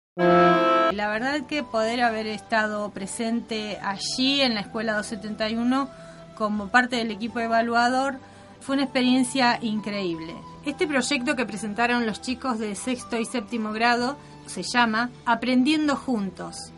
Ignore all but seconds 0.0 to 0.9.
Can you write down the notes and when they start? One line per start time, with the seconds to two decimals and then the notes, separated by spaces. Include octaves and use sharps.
0.19 F3 A3 C4 E4